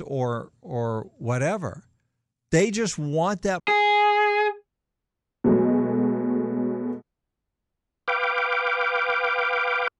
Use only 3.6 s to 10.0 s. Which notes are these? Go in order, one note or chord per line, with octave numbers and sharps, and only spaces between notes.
G#4
B2 F#3 G#3 A3
B4 F5 G5 D6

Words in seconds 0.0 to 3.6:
or or whatever. They just want that